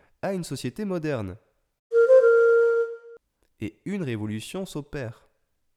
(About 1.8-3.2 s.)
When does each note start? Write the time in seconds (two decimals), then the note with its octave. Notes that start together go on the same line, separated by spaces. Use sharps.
1.92 A#4
2.08 C5
2.21 A#4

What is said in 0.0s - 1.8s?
à une société moderne.